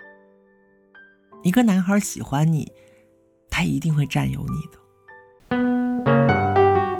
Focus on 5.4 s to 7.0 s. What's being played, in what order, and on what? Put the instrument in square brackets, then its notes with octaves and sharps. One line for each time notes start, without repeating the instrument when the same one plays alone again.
[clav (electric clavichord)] B3
C#3 A#3 C#4
[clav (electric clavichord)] G2 [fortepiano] F#5
[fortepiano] G4
[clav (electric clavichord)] F#4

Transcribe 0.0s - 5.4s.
一个男孩喜欢你，他一定会占有你的。